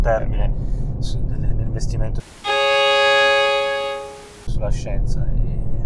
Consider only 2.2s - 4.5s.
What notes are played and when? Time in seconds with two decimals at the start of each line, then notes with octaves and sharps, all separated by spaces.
2.45 G#4 C#5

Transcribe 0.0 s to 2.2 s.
termine su, dell'investimento